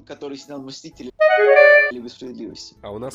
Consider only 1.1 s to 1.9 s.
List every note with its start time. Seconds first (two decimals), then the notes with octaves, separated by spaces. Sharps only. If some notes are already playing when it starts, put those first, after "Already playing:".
1.21 D#5
1.29 F#5
1.38 G#4
1.47 C#5
1.56 D5